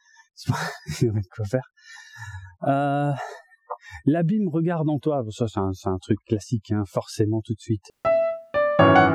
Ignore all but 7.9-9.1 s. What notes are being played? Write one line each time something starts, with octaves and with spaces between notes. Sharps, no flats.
E5
D5
G#1 F#2 E3 C#5
F#5